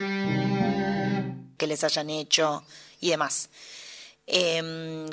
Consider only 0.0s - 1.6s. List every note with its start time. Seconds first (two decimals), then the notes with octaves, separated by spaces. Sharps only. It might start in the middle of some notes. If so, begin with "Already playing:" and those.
Already playing: G3
0.24 C3 D#3 F#3
0.60 C#2
0.95 C3 D#3 F#3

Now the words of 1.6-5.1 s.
que les hayan hecho y demás. Em,